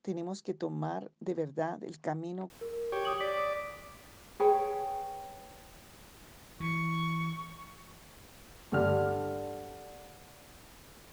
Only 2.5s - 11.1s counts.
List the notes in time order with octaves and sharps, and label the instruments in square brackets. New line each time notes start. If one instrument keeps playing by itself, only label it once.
[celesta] A#4
[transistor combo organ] G4 C#5
[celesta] D6 D#6 F#7
[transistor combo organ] D5 [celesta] B6
[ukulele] G#4 B4 C#5 G5
[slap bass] E3 [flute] C#6
[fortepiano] G2 D3 F6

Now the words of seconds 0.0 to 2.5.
tenemos que tomar de verdad el camino